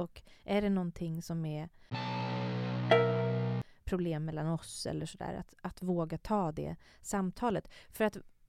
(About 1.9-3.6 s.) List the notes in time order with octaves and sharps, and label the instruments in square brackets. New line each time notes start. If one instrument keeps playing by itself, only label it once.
[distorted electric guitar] B1 A5
[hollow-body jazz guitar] A#4 E5